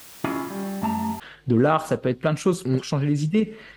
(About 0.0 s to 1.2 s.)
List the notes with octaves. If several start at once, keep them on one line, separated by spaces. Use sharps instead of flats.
C#4 E4 F4 G#4 D#5
G3
F#2 A3 A5 A#5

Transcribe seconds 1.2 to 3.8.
de l'art, ça peut être plein de choses pour Mm. changer les idées,